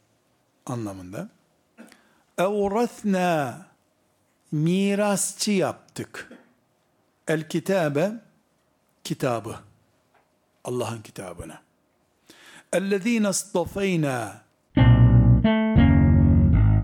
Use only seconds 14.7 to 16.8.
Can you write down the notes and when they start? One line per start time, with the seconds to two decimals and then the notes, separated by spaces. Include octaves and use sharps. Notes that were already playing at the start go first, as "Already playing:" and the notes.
14.77 B1 A#2 C4 D4
15.44 A3
15.76 F#1 D#2 A#3 C#4
16.53 G#1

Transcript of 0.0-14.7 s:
anlamında. Evrathna mirasçı yaptık. El kitabe kitabı. Allah'ın kitabını. Ellezîne istafeyna